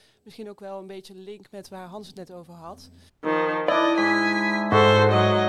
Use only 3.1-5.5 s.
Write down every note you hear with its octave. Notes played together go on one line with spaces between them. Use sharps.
D#3 F3
D4 E4 D5 D#5
G#2 G#5 B6
G#2 F#4 A4 C5
F#3 D#5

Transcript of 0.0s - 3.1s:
Misschien ook wel een beetje een link met waar Hans het net over had.